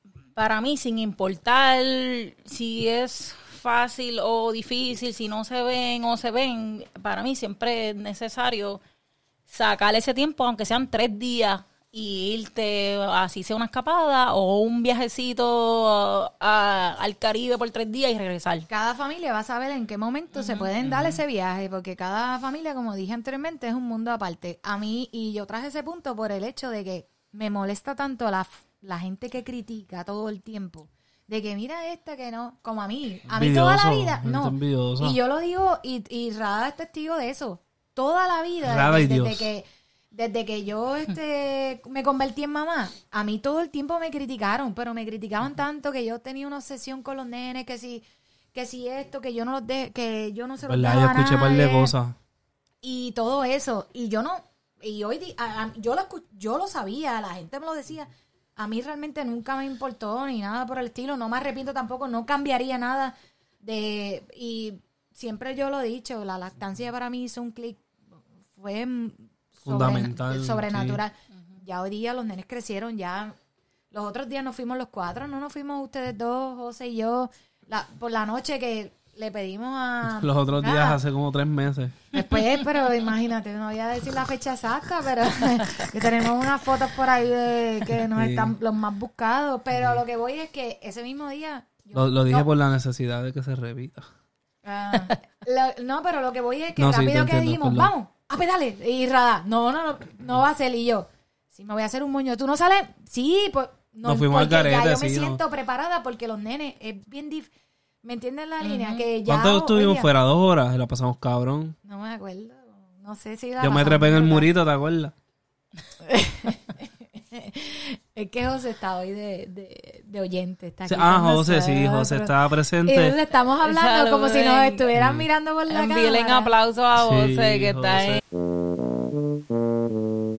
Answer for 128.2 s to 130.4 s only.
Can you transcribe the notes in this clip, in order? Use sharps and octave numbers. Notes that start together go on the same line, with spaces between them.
F2
B1
D3
A#2
A2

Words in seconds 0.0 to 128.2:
para mí, sin importar si es fácil o difícil, si no se ven o se ven, para mí siempre es necesario sacar ese tiempo, aunque sean tres días, y irte, así sea una escapada o un viajecito a- al Caribe por tres días y regresar. Cada familia va a saber en qué momento se pueden dar ese viaje, porque cada familia, como dije anteriormente, es un mundo aparte. A mí, y yo traje ese punto por el hecho de que me molesta tanto la, la gente que critica todo el tiempo. De que mira esta que no, como a mí, a mí toda la vida, no. envidiosa. Y yo lo digo, y, y Rada es testigo de eso. Toda la vida, Rada y desde, que desde que yo este me convertí en mamá, a mí todo el tiempo me criticaron, pero me criticaban tanto que yo tenía una obsesión con los nenes, que si que si esto, que yo no los de, que yo no se los daba Yo escuché a un par de nadie, cosas. y todo eso, y yo no y hoy di- a- a- yo lo yo lo sabía, la gente me lo decía. A mí realmente nunca me importó ni nada por el estilo, no me arrepiento tampoco, no cambiaría nada de y siempre yo lo he dicho, la lactancia para mí hizo un clic fue Fundamental, sobrenatural. Ya hoy día los nenes crecieron, ya los otros días nos fuimos los cuatro, no nos fuimos ustedes dos, José y yo, la, por la noche que le pedimos a... Los otros días hace como tres meses. Después, pero imagínate, no voy a decir la fecha exacta, pero que tenemos unas fotos por ahí de que nos Sí. están los más buscados, pero lo que voy es que ese mismo día... yo- Lo, lo dije no, por la necesidad de que se repita. Ah, lo- no, pero lo que voy es que No, sí, te rápido que dijimos, perdón. Vamos, a pedales. Y Rada, no, no, no, no va a ser. Y yo, si me voy a hacer un moño, ¿tú no sales? Sí, pues. No, Nos fuimos al porque ya yo me sí, no. siento preparada porque los nenes es bien dif... ¿Me entiendes la línea? Que ya. ¿Cuánto estuvimos fuera? Dos horas la pasamos cabrón. No me acuerdo. No sé si. la Yo me trepé en el murito, ¿te acuerdas? Es que José está hoy de, de, de oyente. Está aquí Ah, José, sí. José estaba Y entonces presente. estamos hablando como si nos estuvieran mirando por la Envíenle cámara. aplauso a Sí, José, que está José.